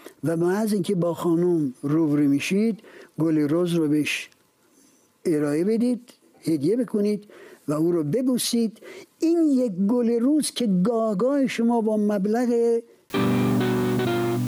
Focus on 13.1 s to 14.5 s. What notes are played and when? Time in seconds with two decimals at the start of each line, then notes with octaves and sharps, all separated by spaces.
13.14 B2 G3 B3 D4 G4
13.60 F#4
13.99 F#4
14.07 F4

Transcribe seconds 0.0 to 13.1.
و از اینکه با خانم روبرو میشید گل روز رو بهش ارائه بدید هدیه بکنید و او رو ببوسید. این یک گل روز که گاگاه شما با مبلغ